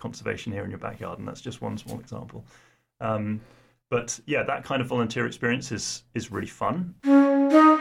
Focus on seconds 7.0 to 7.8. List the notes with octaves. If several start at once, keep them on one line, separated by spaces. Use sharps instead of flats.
C#4
D#4